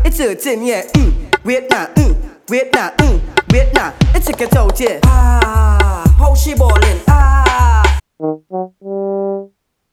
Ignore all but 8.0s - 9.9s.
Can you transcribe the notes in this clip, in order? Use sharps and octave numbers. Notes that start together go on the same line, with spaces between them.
D#3
F#3
G3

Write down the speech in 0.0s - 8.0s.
It's her team, yeah, mm, wait now, mm, wait now, mm, wait now. It's a get out, yeah. Ah, how she ballin'? Ah,